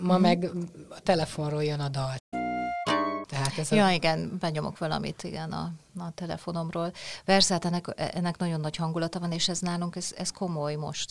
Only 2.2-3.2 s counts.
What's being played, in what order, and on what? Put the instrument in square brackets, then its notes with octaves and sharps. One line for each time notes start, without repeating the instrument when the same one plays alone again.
[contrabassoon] B1 [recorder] F5
[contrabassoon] G2 [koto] G#3 D#4 D5 [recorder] E5 [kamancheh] C#6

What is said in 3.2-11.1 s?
Tehát ez ja, a... igen, benyomok valamit, igen, a a telefonomról. Persze, hát ennek, ennek nagyon nagy hangulata van, és ez nálunk, ez, ez komoly most